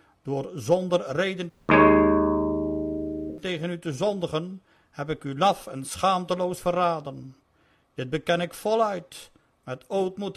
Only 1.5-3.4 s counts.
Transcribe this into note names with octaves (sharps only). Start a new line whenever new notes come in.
D#2 G#3 C#5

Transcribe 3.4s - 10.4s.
tegen u te zondigen, heb ik u laf en schaamteloos verraden. Dit beken ik voluit, met ootmoed